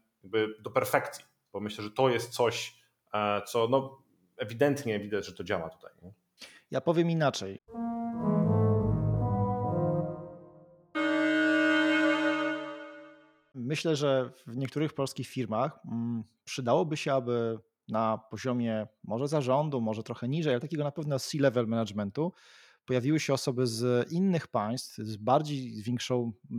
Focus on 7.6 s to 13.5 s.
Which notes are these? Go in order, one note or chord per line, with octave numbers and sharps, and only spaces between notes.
A#3
E3 G#3
G#2 A3
A1 D#3
G2 B3
D#3 F3
D3 D4 D#4